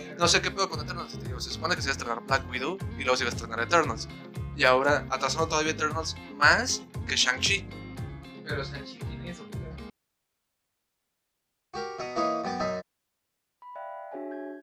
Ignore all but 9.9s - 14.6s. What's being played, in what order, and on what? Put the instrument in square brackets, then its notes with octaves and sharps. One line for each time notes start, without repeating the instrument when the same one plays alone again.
[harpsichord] F#4 G4 A#4
B2 E5 F#5 A#5 D#6
E3 A#3 D#4 B4 C#5 D#5
F#2 B3 G5 A5 D6
F#2 D#4 E5 G#5
[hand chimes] B5
D5 E5 F5 G5 F#6
D4 F#4 G#4 C#5 E5 G#5
G6 G#6